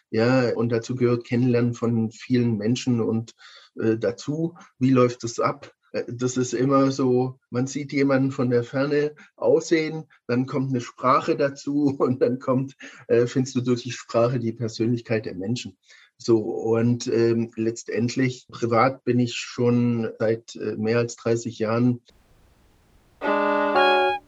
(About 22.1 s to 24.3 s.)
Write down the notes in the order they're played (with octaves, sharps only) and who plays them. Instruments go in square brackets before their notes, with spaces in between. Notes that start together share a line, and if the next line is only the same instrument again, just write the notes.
[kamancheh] G#3 D4
[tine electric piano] F#4 C#5 F6 [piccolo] G#5